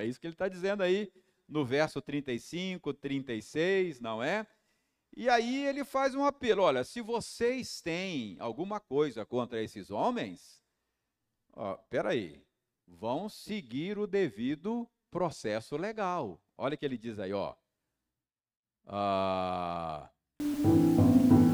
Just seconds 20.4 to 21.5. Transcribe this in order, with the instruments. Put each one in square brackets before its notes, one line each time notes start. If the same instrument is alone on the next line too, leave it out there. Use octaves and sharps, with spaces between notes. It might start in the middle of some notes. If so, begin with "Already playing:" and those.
Already playing: [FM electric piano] D4
D4
[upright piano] A2 E3
[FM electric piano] C4
[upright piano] A1 [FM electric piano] B3
[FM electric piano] C4
B3
[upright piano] A2 E3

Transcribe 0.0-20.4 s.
É isso que ele está dizendo aí no verso 35, 36, não é? E aí ele faz um apelo: olha, se vocês têm alguma coisa contra esses homens, ó, peraí, vão seguir o devido processo legal. Olha o que ele diz aí, ó. Ah,